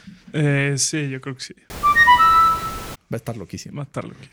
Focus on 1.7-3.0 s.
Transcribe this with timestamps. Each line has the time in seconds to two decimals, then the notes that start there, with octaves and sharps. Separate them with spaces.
1.83 D6
1.95 A#6
2.07 B5
2.19 E6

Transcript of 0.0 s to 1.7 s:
Eh, sí, yo creo que sí.